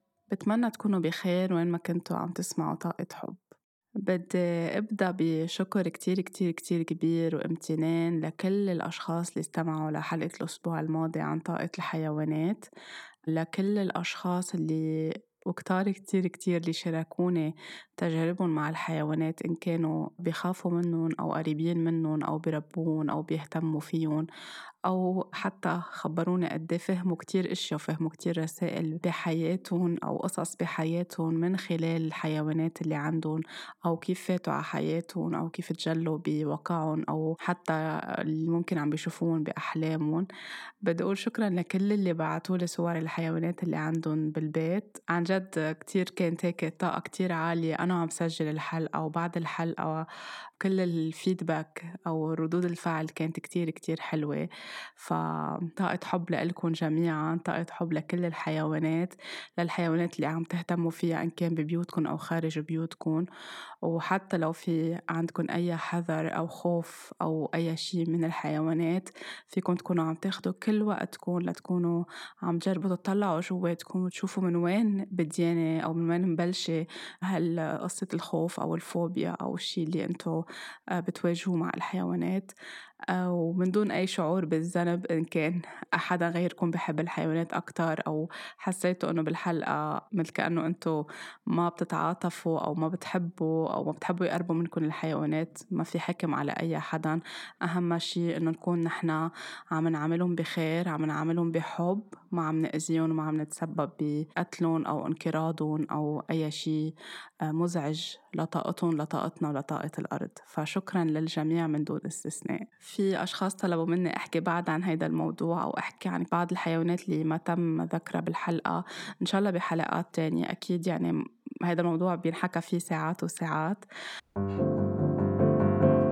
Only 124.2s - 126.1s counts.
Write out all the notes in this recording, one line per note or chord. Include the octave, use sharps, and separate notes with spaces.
G2
D3 F3 A3 C4
G2
D3 F3 A3 C4
G2
D3 F3 A3 C4
G2
D3 F3 A3 C4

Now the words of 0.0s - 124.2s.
بتمنى تكونوا بخير وين ما كنتوا عم تسمعوا طاقة حب. بدي أبدأ بشكر كتير كتير كتير كبير وامتنان لكل الأشخاص اللي استمعوا لحلقة الأسبوع الماضي عن طاقة الحيوانات لكل الأشخاص اللي وكتار كتير كتير اللي شاركوني تجاربهم مع الحيوانات إن كانوا بيخافوا منهم أو قريبين منهم أو بيربون أو بيهتموا فيهم أو حتى خبروني قد فهموا كتير أشياء وفهموا كتير رسائل بحياتهم أو قصص بحياتهم من خلال الحيوانات اللي عندهم أو كيف فاتوا على حياتهم أو كيف تجلوا بواقعهم أو حتى اللي ممكن عم بيشوفون بأحلامهم. بدي أقول شكرا لكل اللي بعتولي صور الحيوانات اللي عندهم بالبيت. عن جد كتير كانت هيك طاقة كتير عالية. أنا عم سجل الحلقة وبعد الحلقة كل الفيدباك أو ردود الفعل كانت كتير كتير حلوة. فطاقة حب لإلكم جميعا طاقة حب لكل الحيوانات للحيوانات اللي عم تهتموا فيها إن كان ببيوتكم أو خارج بيوتكم. وحتى لو في عندكم أي حذر أو خوف أو أي شيء من الحيوانات فيكم تكونوا عم تاخدوا كل وقتكم لتكونوا عم تجربوا تطلعوا جواتكم وتشوفوا من وين بديانة أو من وين مبلشة هالقصة الخوف أو الفوبيا أو الشيء اللي أنتوا بتواجهوه مع الحيوانات. ومن دون أي شعور بالذنب إن كان أحدا غيركم بحب الحيوانات أكتر أو حسيتوا إنه بالحلقة مثل كأنه أنتوا ما بتتعاطفوا أو ما بتحبوا أو ما بتحبوا يقربوا منكم الحيوانات ما في حكم على أي حدا أهم شيء إنه نكون نحنا عم نعاملهم بخير عم نعاملهم بحب ما عم نأذيهم وما عم نتسبب بقتلهم أو انقراضهم أو أي شيء مزعج لطاقتهم لطاقتنا ولطاقة الأرض. فشكرا للجميع من دون استثناء. في أشخاص طلبوا مني أحكي بعد عن هذا الموضوع أو أحكي عن بعض الحيوانات اللي ما تم ذكرها بالحلقة. إن شاء الله بحلقات تانية. أكيد يعني هذا الموضوع بينحكى فيه ساعات وساعات.